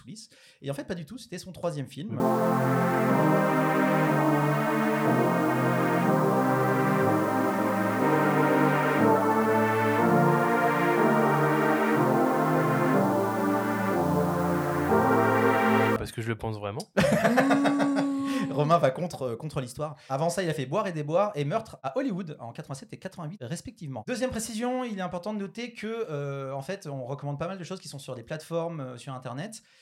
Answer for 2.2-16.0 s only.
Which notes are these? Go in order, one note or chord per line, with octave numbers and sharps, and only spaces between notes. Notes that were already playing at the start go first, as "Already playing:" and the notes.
Already playing: C3 F3 A3 C4
D#3 G3 C4 D#4
D3 A3 D#4
C3 F3 A#3 D#4
C3 D#3 G3 C4 G4
A2 G3 C4 D#4
D3 G3 C4 D#4 A#4
A2 A3 D4 A4
D3 F3 A#3 F4 A#4
D3 A3 D#4 G4 A#4
C3 D#3 A3 C4 F4
A2 G3 D4
F2 D3 F3
A2 A3 C4 G4 A#4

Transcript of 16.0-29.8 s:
Parce que je le pense vraiment. Romain va contre, contre l'histoire. Avant ça, il a fait Boire et déboire et Meurtre à Hollywood en 87 et 88 respectivement. Deuxième précision, il est important de noter que euh, en fait, on recommande pas mal de choses qui sont sur des plateformes euh, sur internet